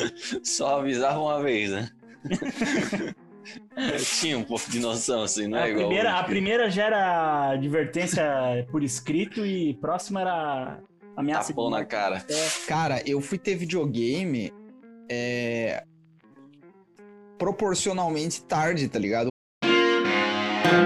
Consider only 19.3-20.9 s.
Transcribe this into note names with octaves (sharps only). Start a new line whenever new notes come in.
A#3 C#4 F4
G#2
F3 B4 A5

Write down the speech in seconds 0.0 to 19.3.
só avisava uma vez, né? Eu tinha um pouco de noção, assim, não é a, igual. primeira, hoje, a primeira já era advertência por escrito e próxima era ameaça de Tapão na cara. É, Cara, eu fui ter videogame é, proporcionalmente tarde, tá ligado?